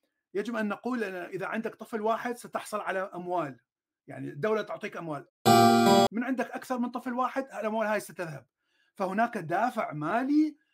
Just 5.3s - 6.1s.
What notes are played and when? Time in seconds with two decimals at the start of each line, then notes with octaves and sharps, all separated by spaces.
5.46 A#2 G4
5.86 G3